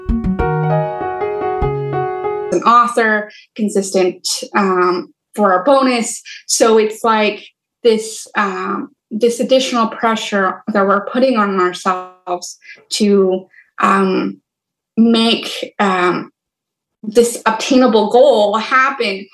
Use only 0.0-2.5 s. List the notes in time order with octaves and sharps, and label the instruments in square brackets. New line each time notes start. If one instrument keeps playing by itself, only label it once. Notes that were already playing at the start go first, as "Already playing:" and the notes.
Already playing: [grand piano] F#4
[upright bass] A#3
F#3
[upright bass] D#3 [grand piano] F#4 A#4
[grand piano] F#5
D#5 G#5
F#4
G#4
F#4
[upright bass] C#3 [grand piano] G#4
[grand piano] F#4
G#4